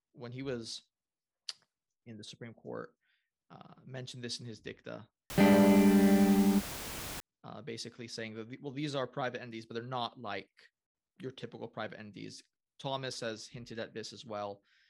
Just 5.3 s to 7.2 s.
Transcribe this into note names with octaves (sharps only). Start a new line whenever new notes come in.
G3 G#3 D4